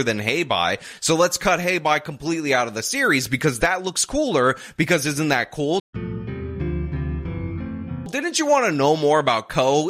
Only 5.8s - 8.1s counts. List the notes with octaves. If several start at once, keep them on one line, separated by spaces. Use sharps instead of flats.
B1 A2 F3 A3
E2 C3 G3
D2 D3 F3
D2 C3 F3
G1 F2 E3
F2 E3 A3 C4
C3 E3 B3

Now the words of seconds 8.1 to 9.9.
Didn't you want to know more about Koh?